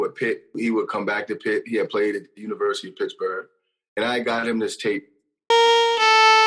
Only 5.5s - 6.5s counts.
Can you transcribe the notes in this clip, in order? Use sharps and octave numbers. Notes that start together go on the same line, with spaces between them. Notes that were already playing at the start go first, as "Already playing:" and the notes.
Already playing: A#4
A4